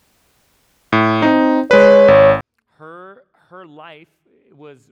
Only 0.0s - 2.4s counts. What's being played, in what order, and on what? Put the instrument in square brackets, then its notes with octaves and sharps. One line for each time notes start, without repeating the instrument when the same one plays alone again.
[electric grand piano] A2
[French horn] C4 [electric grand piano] D#4
[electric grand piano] G#3 B4 [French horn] C#5
[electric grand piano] G#1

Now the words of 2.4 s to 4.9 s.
Her, her life was